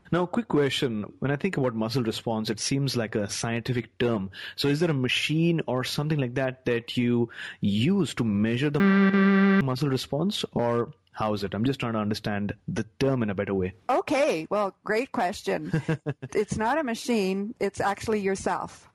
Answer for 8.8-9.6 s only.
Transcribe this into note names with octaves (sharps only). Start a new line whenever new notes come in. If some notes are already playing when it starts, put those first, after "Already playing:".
Already playing: G3
G3